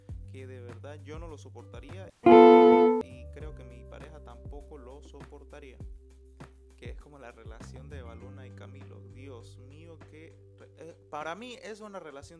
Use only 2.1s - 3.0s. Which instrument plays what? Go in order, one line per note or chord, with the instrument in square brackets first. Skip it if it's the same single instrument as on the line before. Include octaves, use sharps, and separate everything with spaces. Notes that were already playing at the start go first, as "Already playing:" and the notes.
[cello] B3 A4 [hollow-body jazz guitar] F4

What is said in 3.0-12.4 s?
y creo que mi pareja tampoco lo soportaría. Que es como la relación de Baluna y Camilo. Dios mío, que eh, para mí es una relación